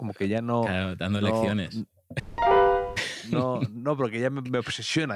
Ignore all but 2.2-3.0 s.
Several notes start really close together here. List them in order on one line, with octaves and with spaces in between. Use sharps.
A#5 F5 G4 B4